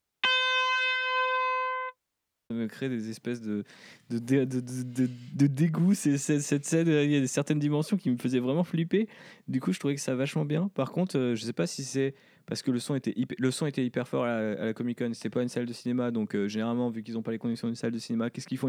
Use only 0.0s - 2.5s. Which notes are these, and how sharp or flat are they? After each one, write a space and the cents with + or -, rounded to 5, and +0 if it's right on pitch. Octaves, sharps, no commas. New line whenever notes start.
C5 -35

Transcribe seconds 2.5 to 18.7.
me crée des espèces de de, de, de, dégoût c'est, c'est- cette scène il y a certaines dimensions qui me faisaient vraiment flipper. Du coup je trouvais que ça vachement bien. Par contre euh, je sais pas si c'est parce que le son était hyper, le son était hyper fort à la, à la Comic Con. C'était pas une salle de cinéma donc euh, généralement vu qu'ils ont pas les conditions d'une salle de cinéma qu'est-ce qu'ils font?